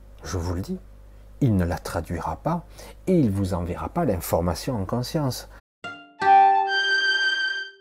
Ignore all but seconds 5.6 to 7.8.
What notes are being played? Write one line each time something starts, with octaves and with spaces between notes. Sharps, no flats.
F5
G4 A5
G6